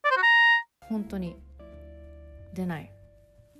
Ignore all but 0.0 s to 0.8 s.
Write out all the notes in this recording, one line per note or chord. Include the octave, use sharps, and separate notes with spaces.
D5
C5
F#4
A#5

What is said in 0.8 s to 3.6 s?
本当に。出ない。